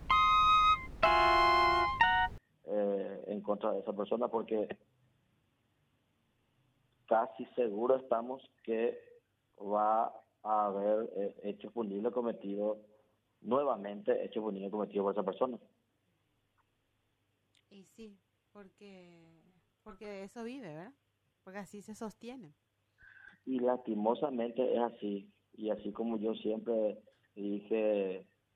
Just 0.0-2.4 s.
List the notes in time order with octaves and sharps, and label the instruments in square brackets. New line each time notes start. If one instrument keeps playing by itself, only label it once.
[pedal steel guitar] C6 [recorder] D#6
[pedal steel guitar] F4 F#4 E5 [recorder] G#5 [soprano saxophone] C6
[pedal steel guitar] F#5 A#5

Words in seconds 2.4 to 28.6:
eh, en contra de esa persona porque casi seguro estamos que va a haber eh, hecho punible cometido nuevamente hecho punible cometido por esa persona. Y sí, porque porque de eso vive, ¿verdad? Porque así se sostiene. Y lastimosamente es así. Y así como yo siempre dije,